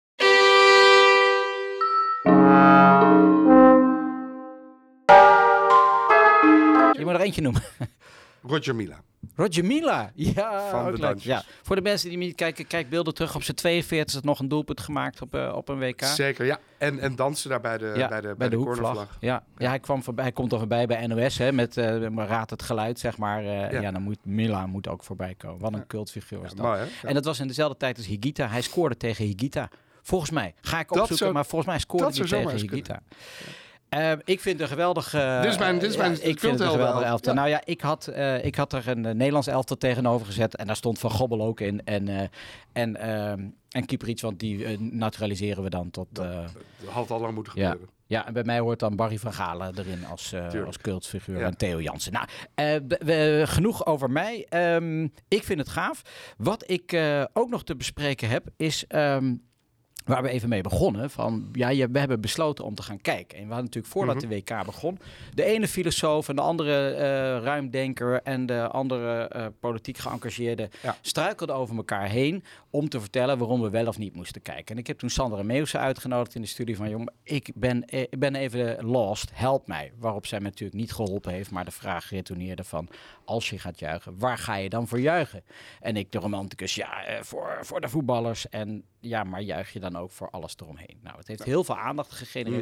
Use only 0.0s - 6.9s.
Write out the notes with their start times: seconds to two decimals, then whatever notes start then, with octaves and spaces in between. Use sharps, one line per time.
0.21 G4 B4
1.81 E6
2.26 C#3 F#3 D#4
3.01 D#4
3.46 C4
5.09 G4 A#4 D5 G5 G#5
5.70 C6
6.09 A3 G#4 E5
6.43 D#4
6.75 C4 E4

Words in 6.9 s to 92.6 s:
Ja, je moet er eentje noemen. Roger Mila. Roger Mila. Ja, Van de leuk. ja. Voor de mensen die niet kijken, kijk beelden terug. Op zijn 42 is nog een doelpunt gemaakt op, eh, op een WK. Zeker, ja. En, en dansen daar bij de, ja, bij de, bij de, cornervlag. Ja, ja hij, kwam voorbij, hij komt er voorbij bij NOS hè, met eh, maar raad het geluid, zeg maar. Eh, ja. Ja. dan moet Mila moet ook voorbij komen. Wat een cultfiguur was Ja, dat. mooi. En dat was in dezelfde tijd als Higita. Hij scoorde tegen Higita. Volgens mij. Ga ik opzoeken, maar volgens mij scoorde hij tegen Higita. Eh, ik vind een geweldige... Dit is mijn- dit is eh, mijn ja, ik vind het een elftal. Ja. Nou ja, ik had, eh, ik had er een eh, Nederlands elftal tegenover gezet. En daar stond Van Gobbel ook in. En, en, ehm en Kieprits, want die naturaliseren we dan tot... Dat had al lang moeten ja. gebeuren. ja, en bij mij hoort dan Barry van Galen erin als, als cultfiguur. Ja. En Theo Jansen. Nou, we- genoeg over mij. Ehm, ik vind het gaaf. Wat ik ook nog te bespreken heb, is... ehm, Waar we even mee begonnen. Van, ja, je, we hebben besloten om te gaan kijken. En we hadden natuurlijk voordat Mhm. de WK begon. De ene filosoof en de andere eh, ruimdenker. En de andere eh, politiek geëngageerde. Ja. struikelden over elkaar heen. Om te vertellen waarom we wel of niet moesten kijken. En ik heb toen Sandra Meeuwse uitgenodigd in de studie. van: jong, ik ben, eh, ik ben even lost. Help mij. Waarop zij me natuurlijk niet geholpen heeft. maar de vraag retourneerde van: als je gaat juichen, waar ga je dan voor juichen? En ik, de romanticus, ja, eh, voor, voor de voetballers. En ja, maar juich je dan ook voor alles eromheen? Nou, het heeft heel veel aandacht gegenereerd.